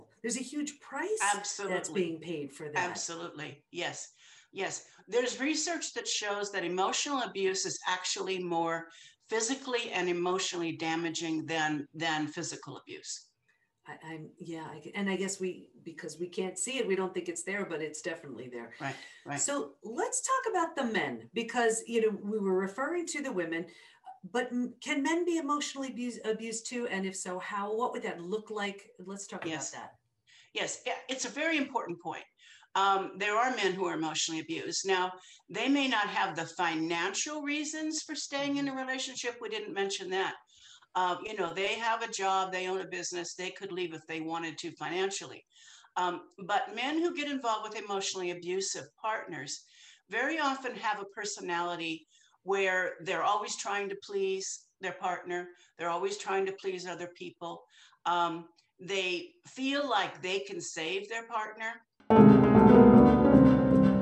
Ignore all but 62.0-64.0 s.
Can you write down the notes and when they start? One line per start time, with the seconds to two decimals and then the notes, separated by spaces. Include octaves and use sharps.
62.10 A3
62.16 C#2 C3 D#3 G#3
62.43 G#3
62.55 C2 B2 A3
62.69 B3
62.74 A#3
62.93 D2 D3 B3
63.25 C#4
63.32 C2 C3 D#3 C4
63.71 G2 D#3 C4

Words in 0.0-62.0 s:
Mm-hmm. There's a huge price Absolutely. that's being paid for that. Absolutely. Yes. Yes. There's research that shows that emotional abuse is actually more physically and emotionally damaging than than physical abuse. I, am yeah, I, and I guess we because we can't see it, we don't think it's there, but it's definitely there. Right, right. So let's talk about the men because you know we were referring to the women, but can men be emotionally abused, abused too? And if so, how? What would that look like? Let's talk yes. about that. Yes, it's a very important point. Um, there are men who are emotionally abused. Now, they may not have the financial reasons for staying in a relationship. We didn't mention that. Uh, you know, they have a job, they own a business, they could leave if they wanted to financially. Um, but men who get involved with emotionally abusive partners very often have a personality where they're always trying to please their partner, they're always trying to please other people. Um, they feel like they can save their partner